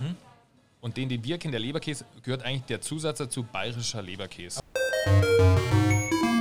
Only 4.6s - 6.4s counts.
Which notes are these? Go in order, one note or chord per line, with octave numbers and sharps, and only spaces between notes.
C5
D#5
G2
A#4
F#2
B2
G#2
C#7
E4
A#3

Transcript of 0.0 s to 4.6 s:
Mhm. Und den, den wir kennen, der Leberkäse, gehört eigentlich der Zusatz dazu bayerischer Leberkäse.